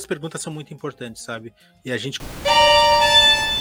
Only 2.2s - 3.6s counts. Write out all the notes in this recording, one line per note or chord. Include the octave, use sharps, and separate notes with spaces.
D5 A#5
A5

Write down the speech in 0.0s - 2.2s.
perguntas são muito importantes, sabe? E a gente